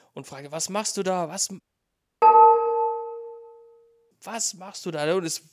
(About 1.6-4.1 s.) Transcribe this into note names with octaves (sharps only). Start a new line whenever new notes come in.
A#4 A5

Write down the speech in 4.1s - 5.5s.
was machst du da? Und ist